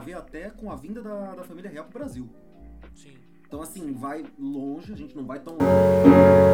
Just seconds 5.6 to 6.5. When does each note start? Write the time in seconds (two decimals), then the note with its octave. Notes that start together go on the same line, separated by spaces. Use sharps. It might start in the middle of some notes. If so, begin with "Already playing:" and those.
Already playing: F#2 C#3 A3 C#4
6.04 F#2 C#3 A3 C#4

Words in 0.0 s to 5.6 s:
ver até com a vinda da, da família real pro Brasil. Sim. Então, assim, vai longe, a gente não vai tão